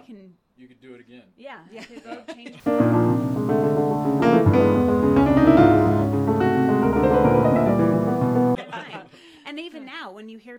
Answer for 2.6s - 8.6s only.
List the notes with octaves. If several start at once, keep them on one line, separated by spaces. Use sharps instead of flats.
A#3 D4
A#2 D#4
F3 D4
C3
C3
G#3
D3 A3
D3
D3
A3
C#3
F3 A#3
E3 A3
G2
B3
G#3
E2
G#3
C#3
C#2 C#4
D4
C3
D#4
A#3 E4
G#2 F4
G#3
G#2
C#4
C#3
A3
C3 F#4
C3
G#3
D2 A#4
A#4
D3
C5
D3 B4
A#2 A#4
B4
A3
D#5
A#2 E5
G3 D5
E3
E3
B3
B2
B3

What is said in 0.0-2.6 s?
can You could do it again. yeah, I could go change